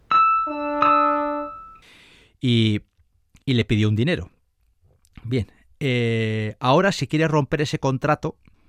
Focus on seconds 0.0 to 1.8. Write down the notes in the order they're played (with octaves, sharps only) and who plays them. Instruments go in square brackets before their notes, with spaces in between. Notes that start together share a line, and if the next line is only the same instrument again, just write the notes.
[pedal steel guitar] E6
[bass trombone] D4
[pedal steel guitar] D#6 E6